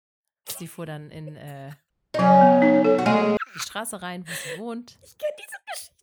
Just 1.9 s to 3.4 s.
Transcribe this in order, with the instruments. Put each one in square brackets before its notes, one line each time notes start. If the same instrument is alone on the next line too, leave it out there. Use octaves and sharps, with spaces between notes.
[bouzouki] D#4
[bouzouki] C#3 C#4 [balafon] F#3
[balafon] B3
D#4
A4
[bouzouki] F#4
[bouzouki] G#3 G#4 [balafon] A3